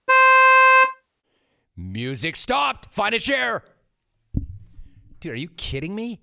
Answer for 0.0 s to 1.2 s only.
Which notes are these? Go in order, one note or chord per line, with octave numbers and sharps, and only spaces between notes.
C5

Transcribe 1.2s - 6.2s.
Music stopped. Find a chair. Dude, are you kidding me?